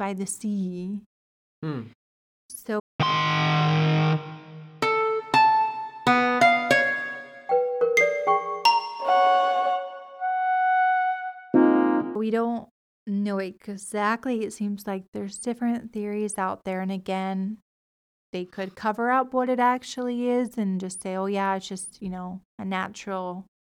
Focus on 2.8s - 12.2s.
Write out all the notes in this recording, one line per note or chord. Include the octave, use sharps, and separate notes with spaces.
D#3 C6
A4
A5
B3
F5
C#5
B4 G5
A#4
A4 D5 C7
G#4 G5 C#6
A#5
C#5 F#5
F#5
G#3 A#3 C4 D#4 F4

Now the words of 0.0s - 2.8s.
by the sea Hmm. so